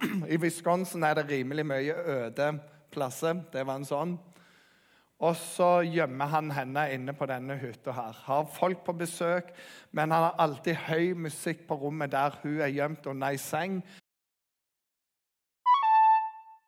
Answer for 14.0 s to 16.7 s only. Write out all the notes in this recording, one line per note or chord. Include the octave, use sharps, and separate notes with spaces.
B5
C#6
A5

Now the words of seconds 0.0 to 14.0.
I Wisconsin er det rimelig mye øde plasser. Det var en sånn. Og så gjemmer han henne inne på denne hytta. her. Har folk på besøk, men han har alltid høy musikk på rommet der hun er gjemt under ei seng,